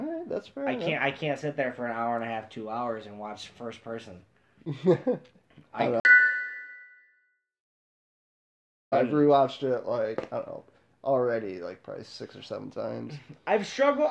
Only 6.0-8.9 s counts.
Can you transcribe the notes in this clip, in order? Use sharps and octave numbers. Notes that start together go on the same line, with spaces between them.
F#6 A6 B6